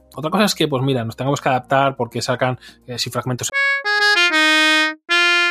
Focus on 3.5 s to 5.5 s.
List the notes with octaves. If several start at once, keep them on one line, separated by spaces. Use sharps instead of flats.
C#5
G#4
G#4
F4
D#4
F4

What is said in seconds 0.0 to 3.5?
Otra cosa es que, pues mira, nos tengamos que adaptar porque sacan eh, si fragmentos